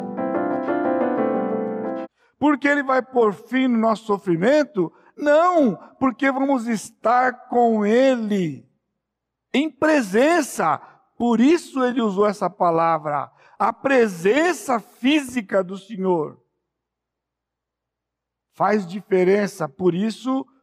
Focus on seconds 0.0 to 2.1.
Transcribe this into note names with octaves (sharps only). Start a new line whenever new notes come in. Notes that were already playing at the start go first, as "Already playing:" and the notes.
Already playing: F3 G3 A3 B3
C4 E4
D4 F4
C4 E4
D4 F4
C4 E4
B3 D4
A3 C4
G3 B3
A3 C4
C4 E4